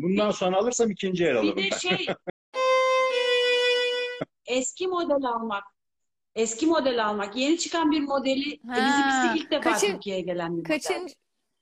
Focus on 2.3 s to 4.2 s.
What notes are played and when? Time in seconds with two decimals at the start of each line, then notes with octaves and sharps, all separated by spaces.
2.54 C5
3.12 B4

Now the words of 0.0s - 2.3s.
Bundan sonra alırsam ikinci el Bir alırım de ben. şey